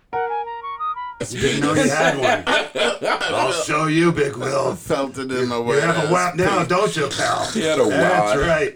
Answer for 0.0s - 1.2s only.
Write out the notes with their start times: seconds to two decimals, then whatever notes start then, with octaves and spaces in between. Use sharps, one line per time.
0.13 A#4 F#5
0.29 G#5
0.46 A#5
0.63 C#6
0.79 D#6
0.96 B5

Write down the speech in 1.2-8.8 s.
ass. Didn't know you had one. I'll show you, Big I Will. felt it in my You wet have a WAP now, don't you, pal? He had a That's wad. right.